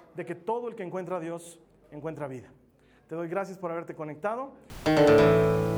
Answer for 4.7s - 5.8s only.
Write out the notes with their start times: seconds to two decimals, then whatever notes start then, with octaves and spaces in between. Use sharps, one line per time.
4.86 D#3
4.97 D3
5.07 A2
5.18 E3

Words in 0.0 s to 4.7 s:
de que todo el que encuentra a Dios encuentra vida. Te doy gracias por haberte conectado